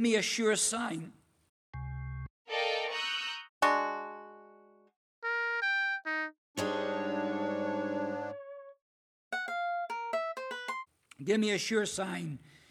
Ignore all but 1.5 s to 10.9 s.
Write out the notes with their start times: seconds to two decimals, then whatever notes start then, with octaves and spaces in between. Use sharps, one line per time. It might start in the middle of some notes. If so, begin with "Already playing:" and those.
1.74 C#2 C3
2.48 A4 A#4 D5 D#5 F5 G5
2.91 A#5 C#6 D#6 E6 F#6 G6
3.62 G#3 D4 F#4
5.24 A#4
5.62 G5
6.06 D#4
6.57 G#2 G3 G#3 D4 D#4 C#5
9.32 F#5
9.48 F5
9.90 A#4
10.13 E5
10.37 C5
10.51 B4
10.68 C6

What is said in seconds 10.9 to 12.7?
Give me a sure sign